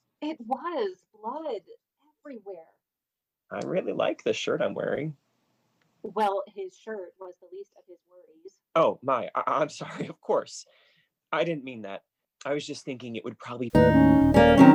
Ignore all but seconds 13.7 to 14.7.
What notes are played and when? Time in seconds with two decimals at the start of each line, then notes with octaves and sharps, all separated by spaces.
13.75 D#2 A2 D#4 B4
13.92 C#4
14.21 D#1
14.34 A#3 C#4 D5
14.58 D#3 F#3 C4 C#4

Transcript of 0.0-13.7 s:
It was blood everywhere. I really like the shirt I'm wearing. Well, his shirt was the least of his worries. Oh, my. I- I'm sorry, of course. I didn't mean that. I was just thinking it would probably